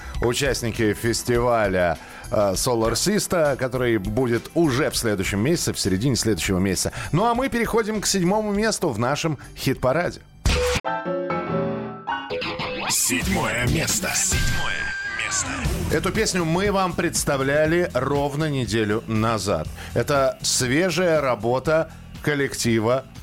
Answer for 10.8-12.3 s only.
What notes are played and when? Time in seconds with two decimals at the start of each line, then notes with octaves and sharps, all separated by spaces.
10.84 C5 E5 G5 A5 E6 G6
11.05 F3 C#4
11.30 F#1 F3 C5 G#5 E6 C#7
11.46 E2 B2 E3 G3 A3 C#4
12.07 G#5 A#5 C#6 F#6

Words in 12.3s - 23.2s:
Седьмое место. Седьмое место. Эту песню мы вам представляли ровно неделю назад. Это свежая работа коллектива